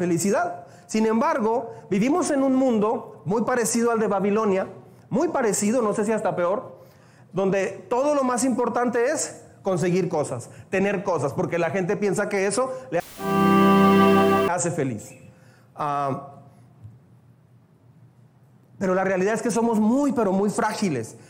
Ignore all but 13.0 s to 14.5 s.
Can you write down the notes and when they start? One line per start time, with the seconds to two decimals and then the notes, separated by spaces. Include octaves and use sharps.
13.22 G2 E3 G3 C4 E4 G4